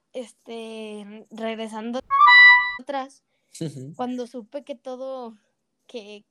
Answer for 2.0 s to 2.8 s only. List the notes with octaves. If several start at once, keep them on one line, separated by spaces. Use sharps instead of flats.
C#6
D6
B5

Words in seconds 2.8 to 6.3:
atrás, cuando supe que todo, que,